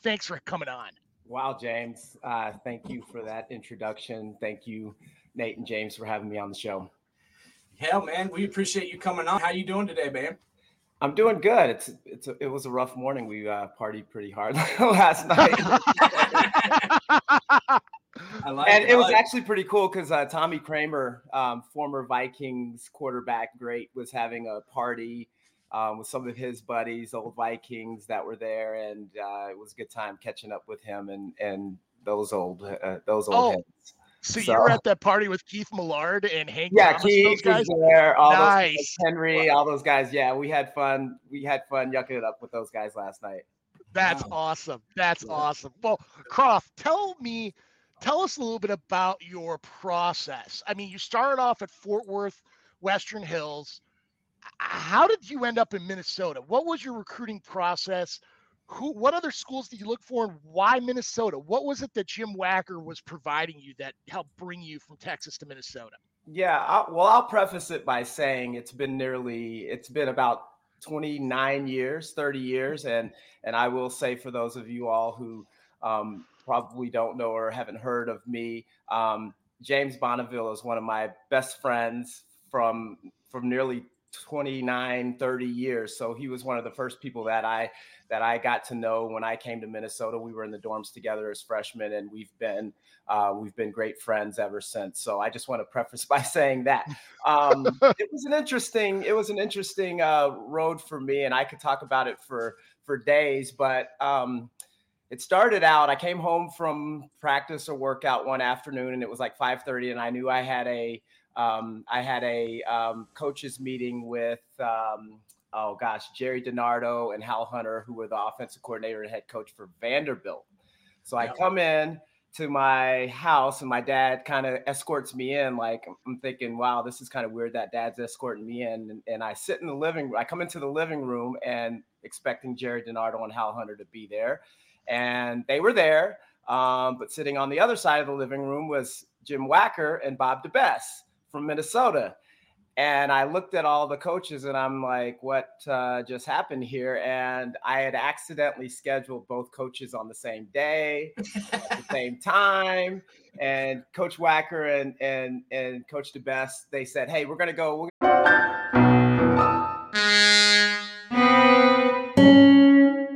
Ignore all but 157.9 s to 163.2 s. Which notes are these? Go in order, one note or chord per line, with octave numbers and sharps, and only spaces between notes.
C4 F4 F#4 C5 D5 F#5
A5 F6 G6 A6
B1 B2
F#2 B2 E3
A5 D#6 E6
G#3
B3 C4 B4
C#4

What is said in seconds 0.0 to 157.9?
Thanks for coming on. Wow, James. Uh, thank you for that introduction. Thank you, Nate and James, for having me on the show. Hell, man, we appreciate you coming on. How you doing today, man? I'm doing good. It's it's a, it was a rough morning. We uh, partied pretty hard last night. I like and it, it was actually pretty cool because uh, Tommy Kramer, um, former Vikings quarterback, great, was having a party um, with some of his buddies, old Vikings that were there, and uh, it was a good time catching up with him and and those old uh, those old oh. heads. So, so, you were at that party with Keith Millard and Hank. Yeah, Thomas, Keith was there. All nice. those Henry, all those guys. Yeah, we had fun. We had fun yucking it up with those guys last night. That's wow. awesome. That's yeah. awesome. Well, Croft, tell me, tell us a little bit about your process. I mean, you started off at Fort Worth, Western Hills how did you end up in Minnesota? What was your recruiting process? Who, what other schools did you look for, and why Minnesota? What was it that Jim Wacker was providing you that helped bring you from Texas to Minnesota? Yeah, I'll, well, I'll preface it by saying it's been nearly, it's been about 29 years, 30 years, and and I will say for those of you all who um, probably don't know or haven't heard of me, um, James Bonneville is one of my best friends from from nearly 29 30 years. So he was one of the first people that i that i got to know when i came to minnesota. We were in the dorms together as freshmen and we've been uh, we've been great friends ever since. So i just want to preface by saying that um, it was an interesting it was an interesting uh, road for me and i could talk about it for for days but um, it started out i came home from practice or workout one afternoon and it was like 5.30 and i knew i had a um, I had a um, coaches meeting with, um, oh gosh, Gerry DiNardo and Hal Hunter, who were the offensive coordinator and head coach for Vanderbilt. So I come in to my house and my dad kind of escorts me in. Like I'm thinking, wow, this is kind of weird that dad's escorting me in. And, and I sit in the living room. I come into the living room and expecting Gerry DiNardo and Hal Hunter to be there. And they were there. Um, but sitting on the other side of the living room was Jim Wacker and Bob DeBesse from Minnesota. And I looked at all the coaches and I'm like, what uh, just happened here? And I had accidentally scheduled both coaches on the same day at the same time. And Coach Wacker and and and Coach DeBesse, they said, Hey, we're gonna go, we're